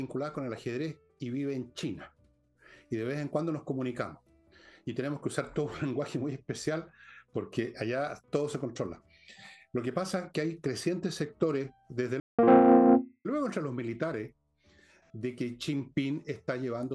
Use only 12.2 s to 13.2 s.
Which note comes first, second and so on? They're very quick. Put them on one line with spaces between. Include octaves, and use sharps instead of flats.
A#3 F4 C4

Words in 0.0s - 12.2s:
vinculadas con el ajedrez y vive en China. Y de vez en cuando nos comunicamos. Y tenemos que usar todo un lenguaje muy especial porque allá todo se controla. Lo que pasa es que hay crecientes sectores, desde